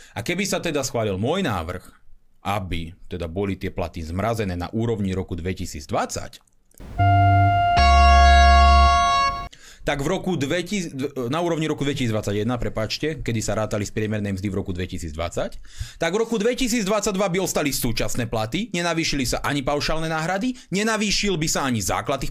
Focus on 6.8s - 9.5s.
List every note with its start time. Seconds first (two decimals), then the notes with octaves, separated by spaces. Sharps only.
6.99 G2 F5
7.78 C#2 C#5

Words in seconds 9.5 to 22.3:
tak v roku 2000, na úrovni roku 2021, prepáčte, kedy sa rátali z priemernej mzdy v roku 2020, tak v roku 2022 by ostali súčasné platy, nenavýšili sa ani paušálne náhrady, nenavýšil by sa ani základ tých